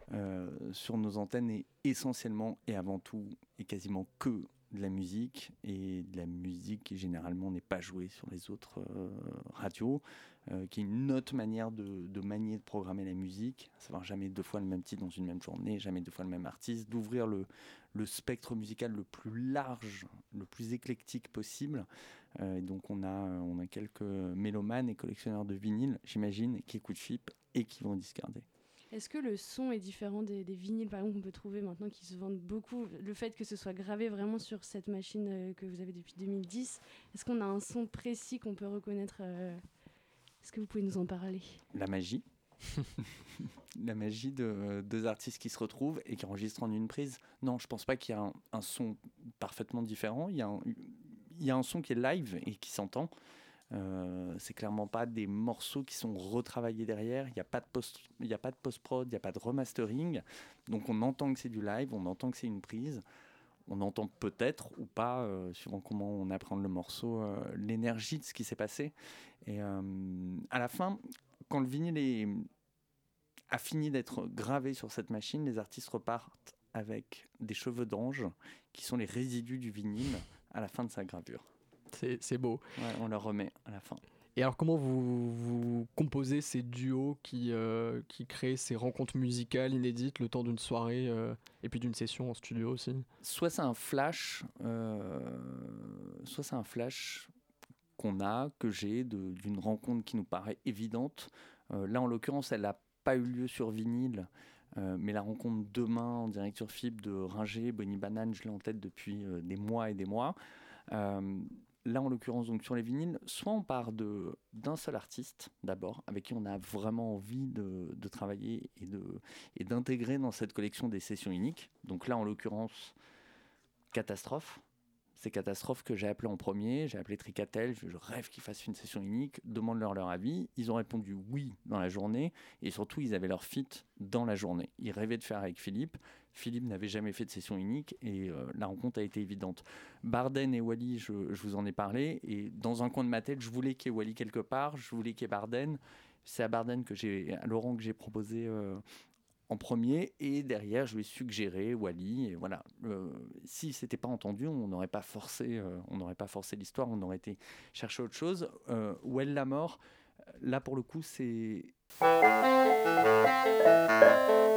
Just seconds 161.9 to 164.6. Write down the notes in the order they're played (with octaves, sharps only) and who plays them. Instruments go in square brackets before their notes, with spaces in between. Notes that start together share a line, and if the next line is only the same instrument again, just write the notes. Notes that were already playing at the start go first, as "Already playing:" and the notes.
[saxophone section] E3 [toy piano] G5
[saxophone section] A2 [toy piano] F#5
[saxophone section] C4 [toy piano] F5
[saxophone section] A3
[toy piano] F#5
[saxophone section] E3
[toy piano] F#5
[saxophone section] A2
[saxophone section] C4 [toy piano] F5
[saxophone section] A3
[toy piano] D#5
[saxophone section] E3 [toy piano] E5
[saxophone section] A2
[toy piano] D5
[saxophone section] C4 [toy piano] D#5
[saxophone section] A3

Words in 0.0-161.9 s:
sur nos antennes est essentiellement et avant tout et quasiment que de la musique et de la musique qui généralement n'est pas jouée sur les autres euh, radios, euh, qui est une autre manière de, manier, de programmer la musique, à savoir jamais deux fois le même titre dans une même journée, jamais deux fois le même artiste, d'ouvrir le, spectre musical le plus large, le plus éclectique possible. Euh, et donc on a, on a quelques mélomanes et collectionneurs de vinyles, j'imagine, qui écoutent FIP et qui vont discarder. Est-ce que le son est différent des, vinyles, par exemple, qu'on peut trouver maintenant qui se vendent beaucoup? Le fait que ce soit gravé vraiment sur cette machine euh, que vous avez depuis 2010, est-ce qu'on a un son précis qu'on peut reconnaître euh, Est-ce que vous pouvez nous en parler? La magie. la magie de deux artistes qui se retrouvent et qui enregistrent en une prise. Non, je pense pas qu'il y a un, un son parfaitement différent. Il y, a un, il y a un son qui est live et qui s'entend. Euh, c'est clairement pas des morceaux qui sont retravaillés derrière. Il n'y a pas de post, il n'y a pas de remastering. Donc on entend que c'est du live, on entend que c'est une prise. On entend peut-être ou pas, euh, suivant comment on apprend le morceau, euh, l'énergie de ce qui s'est passé. Et euh, à la fin, quand le vinyle a fini d'être gravé sur cette machine, les artistes repartent avec des cheveux d'ange qui sont les résidus du vinyle à la fin de sa gravure. C'est beau. Ouais, on leur remet à la fin. Et alors comment vous, vous composez ces duos qui, euh, qui créent ces rencontres musicales inédites le temps d'une soirée euh, et puis d'une session en studio aussi? Soit c'est un flash, euh, soit c'est un flash qu'on a, que j'ai, d'une rencontre qui nous paraît évidente. Là, en l'occurrence, elle n'a pas eu lieu sur vinyle, euh, mais la rencontre demain en direct sur FIB de Ringer, Bonnie Banane, je l'ai en tête depuis euh, des mois et des mois. Euh, là, en l'occurrence, donc sur les vinyles, soit on part de, d'un seul artiste d'abord, avec qui on a vraiment envie de, travailler et d'intégrer dans cette collection des sessions uniques. Donc là, en l'occurrence, Catastrophe. C'est Catastrophe que j'ai appelé en premier. J'ai appelé Tricatel. Je, rêve qu'ils fassent une session unique. Demande-leur leur avis. Ils ont répondu oui dans la journée. Et surtout, ils avaient leur fit dans la journée. Ils rêvaient de faire avec Philippe. Philippe n'avait jamais fait de session unique et euh, la rencontre a été évidente. Barden et Wally, je, je vous en ai parlé. Et dans un coin de ma tête, je voulais qu'il y ait Wally quelque part. Je voulais qu'il y ait Barden. C'est à Barden que j'ai, à Laurent que j'ai proposé euh, en premier et derrière je lui ai suggéré Wally et voilà. Euh, si c'était pas entendu on n'aurait pas forcé euh, on n'aurait pas forcé l'histoire on aurait été chercher autre chose. Euh, Well la mort? Là pour le coup c'est